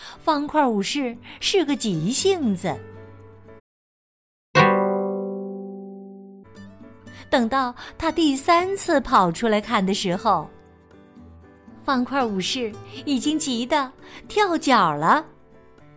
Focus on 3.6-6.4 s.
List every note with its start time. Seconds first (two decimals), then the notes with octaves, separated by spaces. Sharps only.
4.55 G3 B3 F#4 C5